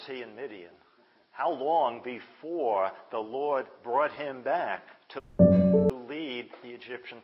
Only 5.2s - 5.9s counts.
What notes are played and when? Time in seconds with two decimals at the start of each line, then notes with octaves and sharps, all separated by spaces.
5.39 F#2 D5
5.73 A4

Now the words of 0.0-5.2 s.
he in Midian? How long before the Lord brought him back to